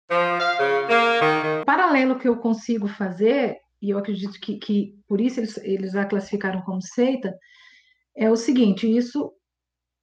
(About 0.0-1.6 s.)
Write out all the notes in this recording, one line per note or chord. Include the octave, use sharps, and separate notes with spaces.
F3
F5
C#3
A#3
D#3
D#3